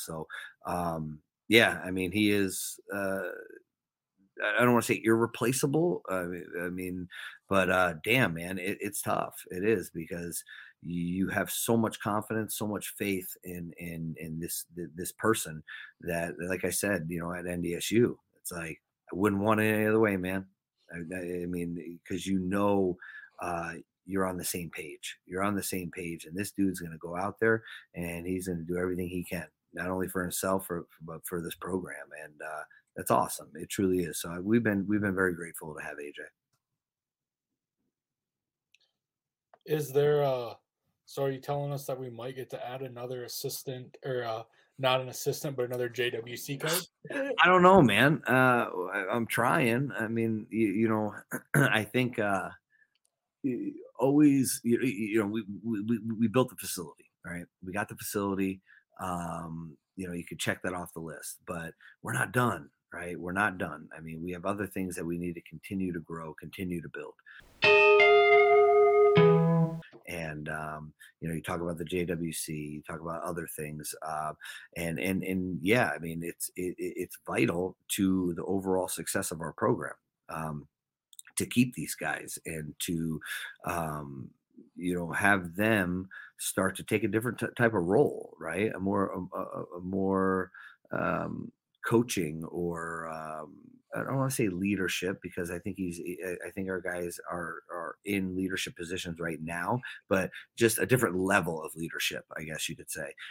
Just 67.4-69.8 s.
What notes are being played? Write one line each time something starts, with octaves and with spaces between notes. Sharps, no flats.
G#4 D#5 A5
F5
E3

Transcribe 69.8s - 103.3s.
And um, you know, you talk about the JWC, you talk about other things, uh, and and and yeah, I mean, it's it, it's vital to the overall success of our program um, to keep these guys and to um, you know have them start to take a different t- type of role, right? A more a, a, a more um, coaching or um, I don't want to say leadership because I think he's I think our guys are are in leadership positions right now, but just a different level of leadership, I guess you could say,